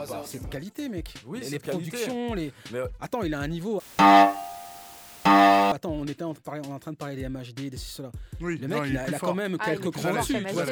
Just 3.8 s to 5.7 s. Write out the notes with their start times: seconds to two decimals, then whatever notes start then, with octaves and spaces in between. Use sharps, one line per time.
3.99 G2
5.25 G2